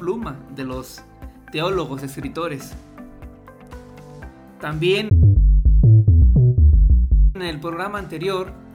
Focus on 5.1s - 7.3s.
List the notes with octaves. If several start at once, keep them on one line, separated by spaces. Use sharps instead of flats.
E2
G2
G1
G#1
A2
E2
A#1
B2
D2
G1
A#1
G1